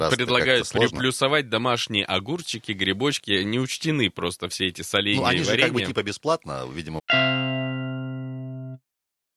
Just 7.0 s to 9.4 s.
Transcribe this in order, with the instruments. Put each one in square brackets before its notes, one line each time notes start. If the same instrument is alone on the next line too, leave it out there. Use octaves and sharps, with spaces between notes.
[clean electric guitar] C3 E5 F5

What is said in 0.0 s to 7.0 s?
раз предлагают приплюсовать домашние огурчики, грибочки. Не учтены просто все эти соленья ну, они и же как бы типа бесплатно, видимо,